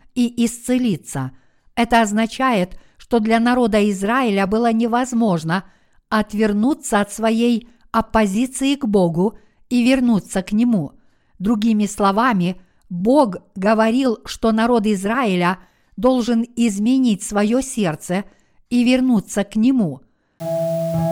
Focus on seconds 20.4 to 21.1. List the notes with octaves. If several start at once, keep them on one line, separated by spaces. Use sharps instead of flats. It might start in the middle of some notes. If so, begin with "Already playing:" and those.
Already playing: E3
E3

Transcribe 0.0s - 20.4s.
и исцелиться. Это означает, что для народа Израиля было невозможно отвернуться от своей оппозиции к Богу и вернуться к Нему. Другими словами, Бог говорил, что народ Израиля должен изменить свое сердце и вернуться к Нему,